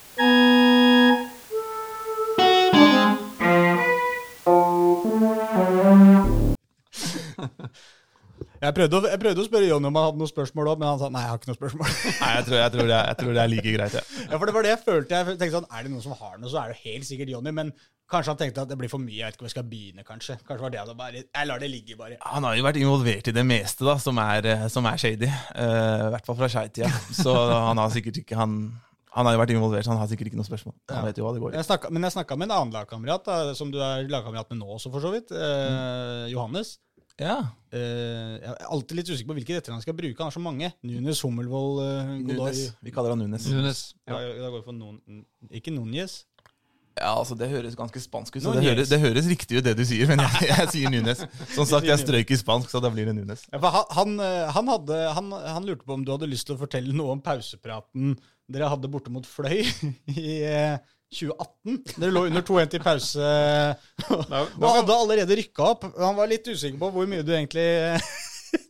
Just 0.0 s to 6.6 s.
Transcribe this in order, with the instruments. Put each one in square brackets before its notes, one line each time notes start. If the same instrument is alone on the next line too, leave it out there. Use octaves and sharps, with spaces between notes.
[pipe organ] B3 G#5 A#5 G#6
[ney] A4
[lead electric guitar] F#4
[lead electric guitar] G#3 [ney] D4
[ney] C4
[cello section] F3
B4
[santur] F3
[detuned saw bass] A3
F#3
G3
D1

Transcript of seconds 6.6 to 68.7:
Jeg prøvde, å, jeg prøvde å spørre Jonny om han hadde noen spørsmål òg, men han sa nei, jeg har ikke noe spørsmål. Nei, jeg tror, jeg, tror det, er- jeg tror det er like greit, ja. ja, for det var det jeg følte. Jeg tenkte sånn, Er det noen som har noe, så er det helt sikkert Jonny. Men kanskje han tenkte at det blir for mye. Jeg vet ikke hvor jeg skal begynne, kanskje. Kanskje var det han bare Jeg lar det ligge, bare. Han har jo vært involvert i det meste da, som er, eh, som er shady. Uh, I hvert fall fra Skeid-tida. Så han har sikkert ikke han, han har jo vært involvert, så han har sikkert ikke noe spørsmål. Han vet jo hva det går i. Jeg snakket, men jeg snakka med en annen lagkamerat, da, som du er lagkamerat med nå også, for så vidt. Eh, Johannes. Ja, Uh, jeg er alltid litt usikker på hvilke retter han skal bruke. Han har så mange. Nunes, Hummelvold, uh, Godoy. Nunes. Vi kaller han Nunes. Nunes. Ja. da går vi for non, Ikke Núñez. Ja, altså Det høres ganske spansk ut, så det høres, det høres riktig ut det du sier, men jeg, jeg sier Nunes. Som sagt, jeg strøyk i spansk, så da blir det Nunes. Ja, for han, han, eh, hadde, han, han lurte på om du hadde lyst til å fortelle noe om pausepraten dere hadde borte mot Fløy i eh, 2018. Dere lå under 2-1 til pause og hadde allerede rykka opp. Han var litt usikker på hvor mye du egentlig eh,